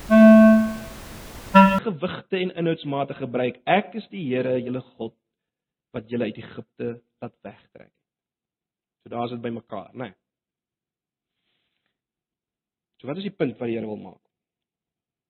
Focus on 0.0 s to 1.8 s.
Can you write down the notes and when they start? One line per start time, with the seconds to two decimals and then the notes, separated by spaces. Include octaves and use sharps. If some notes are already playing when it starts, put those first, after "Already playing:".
0.11 A3
1.55 G3